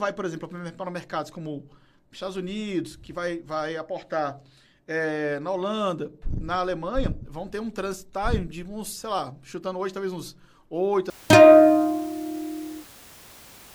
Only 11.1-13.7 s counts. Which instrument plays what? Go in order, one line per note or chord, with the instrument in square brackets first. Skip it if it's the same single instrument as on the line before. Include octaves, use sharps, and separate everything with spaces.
[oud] D#4 F4